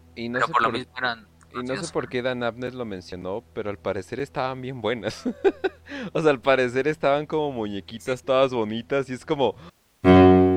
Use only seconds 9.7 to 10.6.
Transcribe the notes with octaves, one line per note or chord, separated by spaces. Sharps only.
F#2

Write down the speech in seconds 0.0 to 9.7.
y no pero sé por, lo por- mismo eran Y no sé por qué Dan Abner lo mencionó, pero al parecer estaban bien buenas. o sea, al parecer estaban como muñequitas todas bonitas y es como,